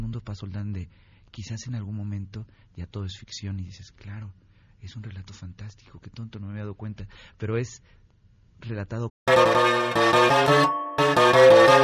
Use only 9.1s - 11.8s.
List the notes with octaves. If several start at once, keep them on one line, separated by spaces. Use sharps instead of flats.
B2
A#2
A2
A#2
A2
A#2
C3
C#3
C#3
A#2
B2
A2
C3